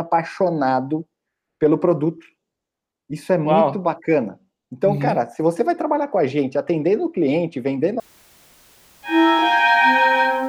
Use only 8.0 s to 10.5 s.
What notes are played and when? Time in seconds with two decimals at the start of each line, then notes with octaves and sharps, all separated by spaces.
9.09 E4 G5 G#5 A#5
9.41 F5
9.84 C4